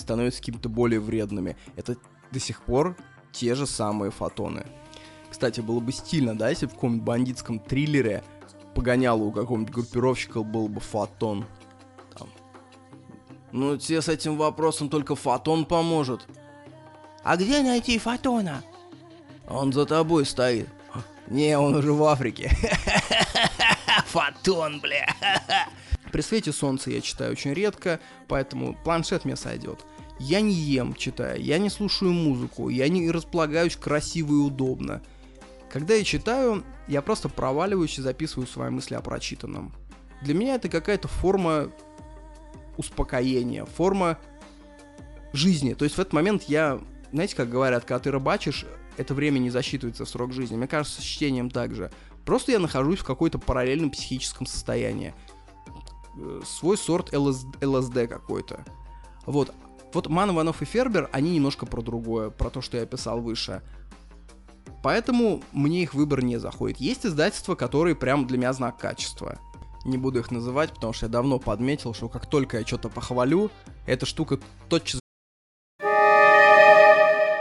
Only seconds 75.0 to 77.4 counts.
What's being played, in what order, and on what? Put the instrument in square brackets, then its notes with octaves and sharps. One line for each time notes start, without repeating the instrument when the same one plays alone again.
[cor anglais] G#4 [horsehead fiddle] D5 D#5